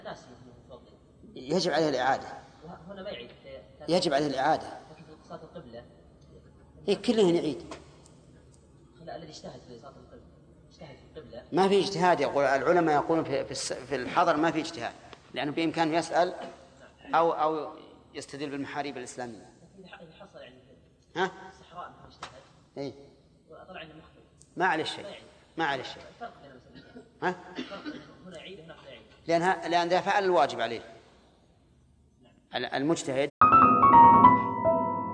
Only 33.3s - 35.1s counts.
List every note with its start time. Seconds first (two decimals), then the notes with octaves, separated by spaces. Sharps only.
33.41 D#6
33.52 E6
33.62 D#6
33.82 C#6
33.93 A#5
34.03 C#6
34.13 C#6
34.24 B5
34.65 E5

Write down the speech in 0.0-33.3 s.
ناسي يجب عليه الإعادة. هنا ما يعيد. يجب عليه الإعادة. لكن في صلاة القبلة. هي كلهن يعيد الذي اجتهد في صلاة القبلة. اجتهد في القبلة. ما في اجتهاد يقول العلماء يقولون في في الحضر ما في اجتهاد. لأنه بامكانه يسأل أو أو يستدل بالمحاريب الإسلامية. حصل يعني ها؟ اجتهد اي وطلع عنده مخطئ ما عليه شيء. ما عليه شيء. الفرق بين المسألتين ها؟ هنا يعيد وهناك لا يعيد لأن إذا فعل الواجب عليه. ال- المجتهد